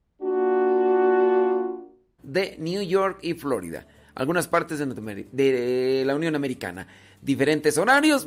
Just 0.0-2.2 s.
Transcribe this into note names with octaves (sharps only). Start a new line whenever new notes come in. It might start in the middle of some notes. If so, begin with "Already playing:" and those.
A#3 D4 F4 F#4